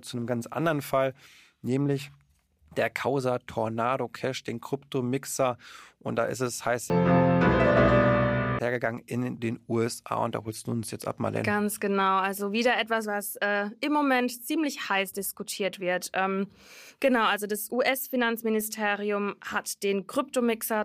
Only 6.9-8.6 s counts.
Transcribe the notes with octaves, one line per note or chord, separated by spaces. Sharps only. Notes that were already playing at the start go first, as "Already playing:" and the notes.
Already playing: F2 C3 F3 A4
F2 C3 F3
C2 B2 G#3 B4
C5
E5
D5
C2 B2 G#3 E5
D5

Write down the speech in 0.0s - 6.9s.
zu einem ganz anderen Fall, nämlich der Causa Tornado Cash, den Kryptomixer. Und da ist es heiß